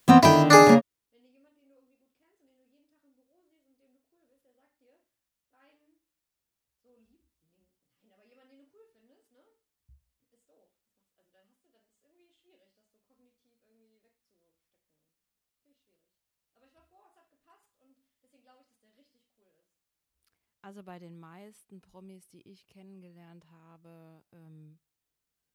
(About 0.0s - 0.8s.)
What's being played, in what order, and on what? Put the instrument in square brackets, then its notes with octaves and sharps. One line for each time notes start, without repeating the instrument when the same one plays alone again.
[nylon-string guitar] E3 B3 C4
[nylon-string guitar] D3 D#3 G5 [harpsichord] E4
[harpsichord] D4 G#4
[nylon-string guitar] C#3 A#3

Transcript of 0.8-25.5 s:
Wenn dir jemand, den du irgendwie gut kennst und den du jeden Tag im Büro siehst und dem du cool bist, der sagt dir, dein so lieb, nee, nein, aber jemand, den du cool findest, ne, ist doof. Was machst, also dann hast du, dann ist irgendwie schwierig, das so kognitiv irgendwie wegzustecken. Finde ich schwierig. Aber ich war froh, es hat gepasst und deswegen glaube ich, dass der richtig cool ist. Also bei den meisten Promis, die ich kennengelernt habe, ähm,